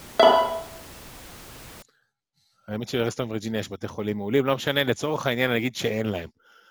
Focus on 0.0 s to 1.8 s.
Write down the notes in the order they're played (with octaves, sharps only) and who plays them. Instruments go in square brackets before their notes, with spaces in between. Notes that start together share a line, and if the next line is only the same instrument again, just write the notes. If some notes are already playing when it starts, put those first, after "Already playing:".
[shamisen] E5 B5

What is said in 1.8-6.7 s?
האמת שלרסטון וירג'יניה יש בתי חולים מעולים, לא משנה, לצורך העניין נגיד שאין להם.